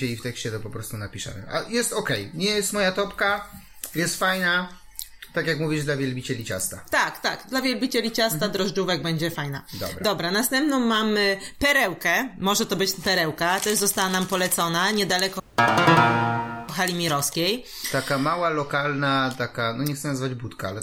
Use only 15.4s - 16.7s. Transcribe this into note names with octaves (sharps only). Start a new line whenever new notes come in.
A#2
A2
F3
E3
A#2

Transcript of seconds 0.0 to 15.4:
i w tekście to po prostu napiszemy. A jest ok. Nie jest moja topka. Jest fajna. Tak jak mówisz, dla wielbicieli ciasta. Tak, tak. Dla wielbicieli ciasta Mhm. drożdżówek będzie fajna. Dobra. Dobra, następną mamy perełkę. Może to być perełka. Też została nam polecona niedaleko